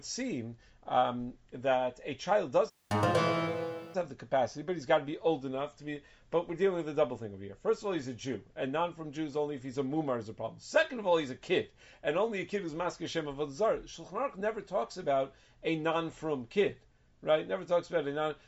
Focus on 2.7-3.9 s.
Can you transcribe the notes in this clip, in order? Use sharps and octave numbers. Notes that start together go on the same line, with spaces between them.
G#2
F3
E3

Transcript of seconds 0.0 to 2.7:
seem um, that a child does